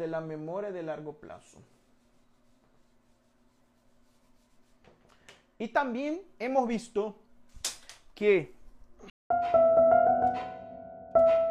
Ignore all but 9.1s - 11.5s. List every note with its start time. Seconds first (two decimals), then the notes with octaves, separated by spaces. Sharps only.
9.30 F5
9.54 E5
9.77 E5
9.91 F5
10.07 F#5
10.22 F#5
11.15 E5